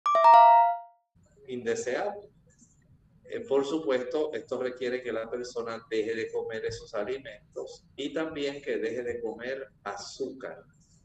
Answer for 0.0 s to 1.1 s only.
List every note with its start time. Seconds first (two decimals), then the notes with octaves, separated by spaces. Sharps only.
0.06 D6
0.15 E5
0.24 A#5
0.34 F5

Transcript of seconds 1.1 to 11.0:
indeseable. Eh, por supuesto, esto requiere que la persona deje de comer esos alimentos y también que deje de comer azúcar,